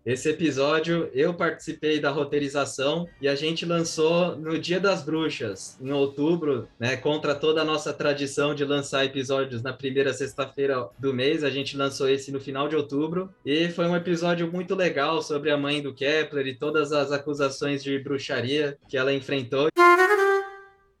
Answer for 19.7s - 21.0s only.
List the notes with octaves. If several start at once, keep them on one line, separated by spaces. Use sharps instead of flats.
F4
F#4
G#4
G4